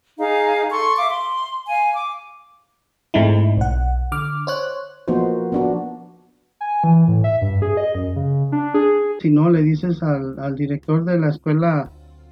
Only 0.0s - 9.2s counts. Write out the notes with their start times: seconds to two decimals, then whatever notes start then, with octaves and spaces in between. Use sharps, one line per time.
0.20 D#4 G#4 F5
0.71 A4 C6 C#6
0.98 E5 F5 D6
1.11 C6
1.69 F5 G#5
1.93 D6
3.14 G#2 G#3 A3 C4 D#4 E4
3.57 B1 F#5
4.12 D3 D6 F6
4.47 C5 C#5 F#6
5.08 F3 A#3 B3 D#4 F#4 C5
5.52 B3 D4 F#4
6.61 G#5
6.84 E3
7.08 A2
7.24 E5
7.42 G2
7.62 G#4
7.77 D#5
7.95 F#2
8.16 C#3
8.52 D4
8.74 G#4